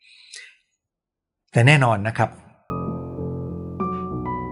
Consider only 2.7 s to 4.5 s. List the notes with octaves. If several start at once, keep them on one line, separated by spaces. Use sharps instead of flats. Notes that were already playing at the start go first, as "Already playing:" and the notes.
Already playing: F1 D3 F3 D6 D#6
F3
F1
F1
F#3 D6
B1
B5